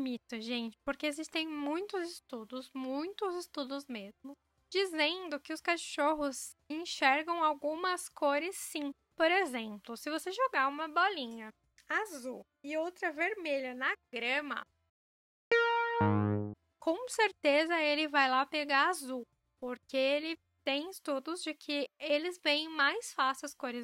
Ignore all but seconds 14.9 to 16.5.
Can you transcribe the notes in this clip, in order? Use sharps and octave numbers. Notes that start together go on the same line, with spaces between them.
A#4
G#2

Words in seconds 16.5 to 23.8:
com certeza ele vai lá pegar azul, porque ele tem estudos de que eles veem mais fácil as cores